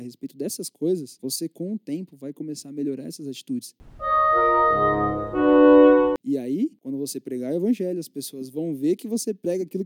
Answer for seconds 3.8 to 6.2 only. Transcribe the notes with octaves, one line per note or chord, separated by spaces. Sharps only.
C#5 D#5
F4 A#4
C#2 G#2
D4 F#4 B4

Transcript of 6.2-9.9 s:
E aí, quando você pregar o evangelho, as pessoas vão ver que você prega aquilo